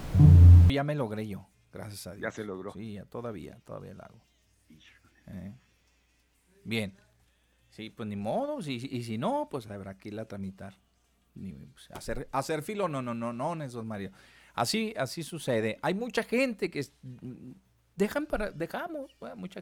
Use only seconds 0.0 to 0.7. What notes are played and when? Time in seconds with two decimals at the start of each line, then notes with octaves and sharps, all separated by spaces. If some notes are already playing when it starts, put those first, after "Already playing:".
0.14 F#2
0.20 D3
0.25 F2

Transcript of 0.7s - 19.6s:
ya me logré yo, gracias a Dios. Ya se logró. Sí, todavía, todavía la hago. Eh. Bien. Sí, pues ni modo, y, y si no, pues habrá que irla a tramitar. Pues, hacer, hacer filo, no, no, no, no, Néstor Mario. Así, así sucede. Hay mucha gente que dejan para, dejamos, mucha